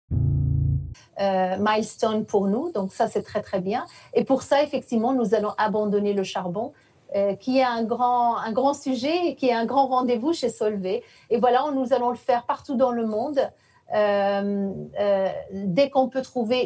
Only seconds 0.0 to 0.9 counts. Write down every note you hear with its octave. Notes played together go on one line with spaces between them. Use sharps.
A1 E2 A2 C#3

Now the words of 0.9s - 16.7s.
euh, milestone pour nous. Donc ça, c'est très très bien. Et pour ça, effectivement, nous allons abandonner le charbon. Euh, qui est un grand, un grand sujet et qui est un grand rendez-vous chez Solvay. Et voilà, nous allons le faire partout dans le monde. Euh, euh, dès qu'on peut trouver